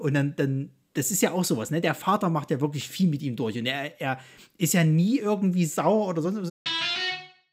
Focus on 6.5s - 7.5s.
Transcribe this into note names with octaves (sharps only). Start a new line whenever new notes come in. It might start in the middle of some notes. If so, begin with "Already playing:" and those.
E4
F4
F#4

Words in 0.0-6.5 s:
und dann, dann das ist ja auch sowas, ne? Der Vater macht ja wirklich viel mit ihm durch und er, er ist ja nie irgendwie sauer oder sonst was.